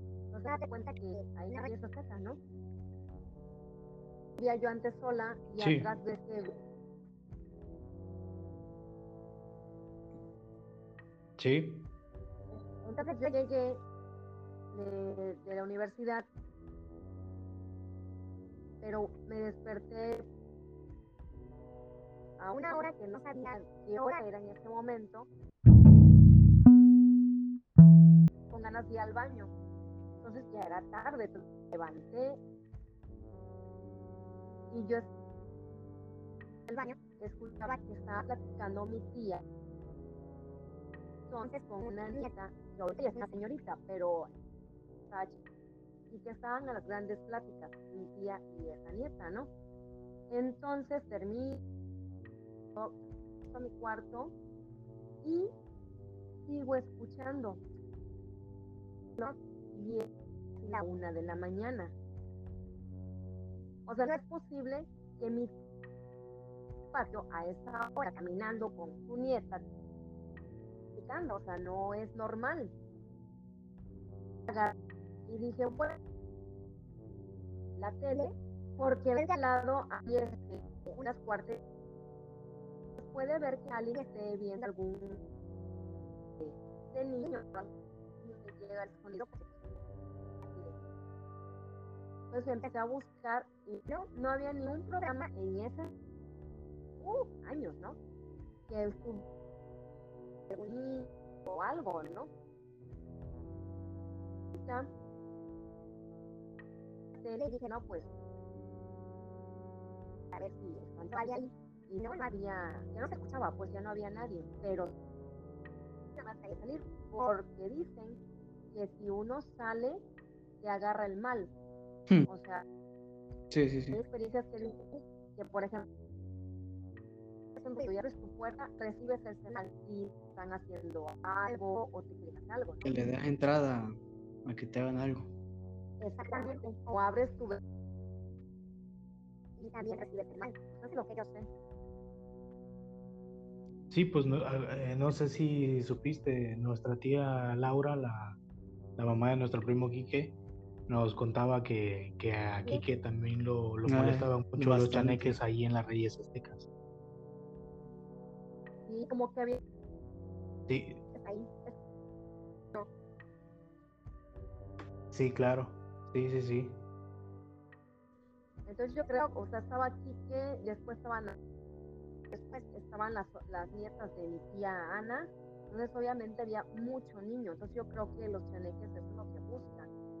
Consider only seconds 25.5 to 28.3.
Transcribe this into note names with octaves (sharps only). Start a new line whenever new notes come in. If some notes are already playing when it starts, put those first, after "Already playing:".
D#1 A#1 E2 G#2
B1 G2 D#3 A3
B3
E3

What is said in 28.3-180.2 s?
con ganas de ir al baño. Entonces ya era tarde, me levanté y yo el baño escuchaba que estaba platicando mi tía entonces con una nieta ahorita es una señorita, pero y que estaban a las grandes pláticas, mi tía y esa nieta, ¿no? Entonces termino a mi cuarto y sigo escuchando. ¿no? La una de la mañana. O sea, no es posible que mi patio a esa hora caminando con su nieta o sea, no es normal. Y dije, bueno, la tele, porque de este lado hay este, unas cuartas. Puede ver que alguien esté viendo algún de niño, llega el sonido. Pues, entonces empecé a buscar y no, no había ningún programa en ese uh, años, ¿no? Que o algo, ¿no? Le dije, no, pues, a ver si cuando ahí. Y no había, ya no se escuchaba, pues ya no había nadie, pero a salir, porque dicen que si uno sale, te agarra el mal. Hmm. O sea, sí, sí, sí. hay experiencias que dicen que, por ejemplo, si tú abres tu puerta, recibes el mal y están haciendo algo o te quieren algo. Que le das entrada a que te hagan algo. Exactamente. O abres tu y también recibes el mal. Eso es lo que yo sé. Sí, pues no, eh, no, sé si supiste, nuestra tía Laura, la, la mamá de nuestro primo Quique, nos contaba que, que a Quique también lo, lo ah, molestaban mucho los chaneques ahí en las Reyes Aztecas. Sí, como que había... Sí. Sí, claro. Sí, sí, sí. Entonces yo creo, o sea, estaba Quique, después estaban después estaban las, las nietas de mi tía Ana, entonces obviamente había mucho niño, entonces yo creo que los chaneques es lo que buscan.